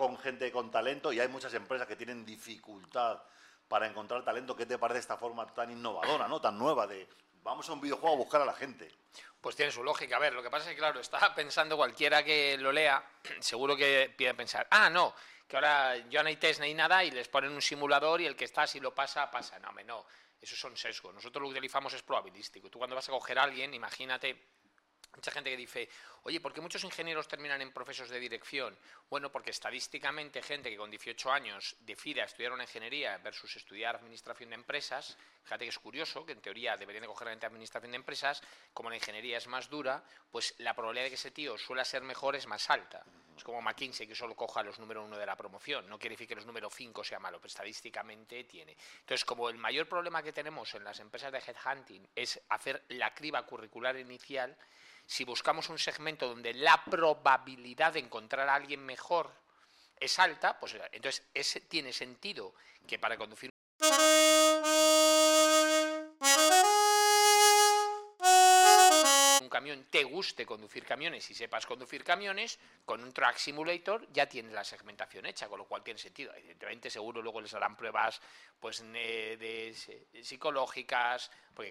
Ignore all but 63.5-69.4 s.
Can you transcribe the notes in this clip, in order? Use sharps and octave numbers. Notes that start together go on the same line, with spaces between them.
D#4
C#4
D#4
D#4
C#4
D#4
F#4
G#4
F#4
G#4
F#4
D#4
C#4